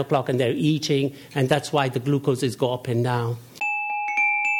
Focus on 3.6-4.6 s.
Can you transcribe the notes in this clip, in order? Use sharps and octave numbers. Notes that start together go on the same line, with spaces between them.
G#5 E7
G#5
C#7
G#5 D7
E7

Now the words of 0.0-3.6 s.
o'clock, and they're eating, and that's why the glucoses go up and down.